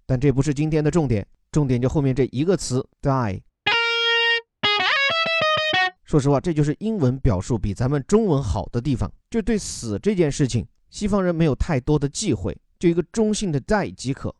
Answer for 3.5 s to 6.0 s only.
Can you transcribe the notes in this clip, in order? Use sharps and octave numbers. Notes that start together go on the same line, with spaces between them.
G#4
A#4
G#4
F#4
D#5
C#5
E5
E5
D#5
D#5
F#4